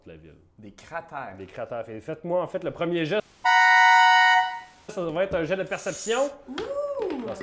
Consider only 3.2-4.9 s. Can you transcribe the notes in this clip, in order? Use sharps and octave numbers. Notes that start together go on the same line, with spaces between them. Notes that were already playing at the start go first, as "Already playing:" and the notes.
F#5 A#5 B5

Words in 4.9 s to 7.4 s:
ça va être un jet de perception. Parce